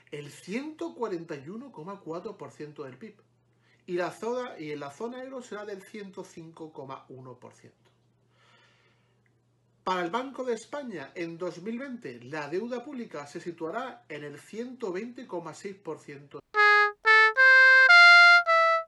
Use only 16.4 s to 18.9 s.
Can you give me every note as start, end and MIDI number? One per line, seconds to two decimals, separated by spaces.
16.56 16.87 68
17.06 17.27 69
17.38 17.88 72
17.89 18.38 77
18.47 18.79 76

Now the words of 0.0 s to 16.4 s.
el 141,4% del PIB y, la zona, y en la zona euro será del 105,1%. Para el Banco de España, en 2020, la deuda pública se situará en el 120,6%